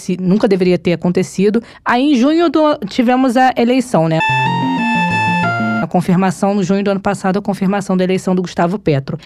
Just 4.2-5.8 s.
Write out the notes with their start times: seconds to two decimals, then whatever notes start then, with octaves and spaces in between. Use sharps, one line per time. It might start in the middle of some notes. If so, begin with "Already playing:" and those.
Already playing: A5
4.29 C3
4.45 F3 A#5
4.62 C4
4.78 A#3 A5
4.95 F3
5.10 A2 A5
5.27 F3
5.42 A#2 F5
5.59 A3